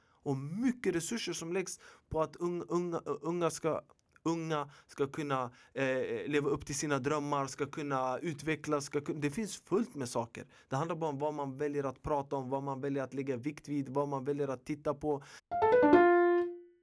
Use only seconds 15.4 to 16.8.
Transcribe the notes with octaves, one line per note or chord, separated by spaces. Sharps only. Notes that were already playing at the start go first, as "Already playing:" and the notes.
F5
A4
B4
D4
F4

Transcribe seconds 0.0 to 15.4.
Och mycket resurser som läggs på att unga, unga, unga ska unga ska kunna eh, leva upp till sina drömmar, ska kunna utvecklas. Ska kunna, det finns fullt med saker. Det handlar bara om vad man väljer att prata om, vad man väljer att lägga vikt vid, vad man väljer att titta på.